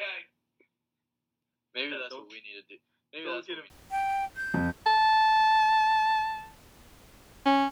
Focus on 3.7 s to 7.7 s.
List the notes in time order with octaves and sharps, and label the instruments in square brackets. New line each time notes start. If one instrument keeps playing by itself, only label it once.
[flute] G5
G6
[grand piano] F2
[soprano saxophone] A5
C#4